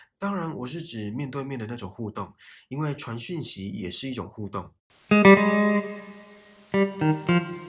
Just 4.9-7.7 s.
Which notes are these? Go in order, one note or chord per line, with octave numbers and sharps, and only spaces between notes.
G#3
G3
G#3
G3
D#3
F3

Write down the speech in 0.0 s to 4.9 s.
当然，我是指面对面的那种互动，因为传讯息也是一种互动。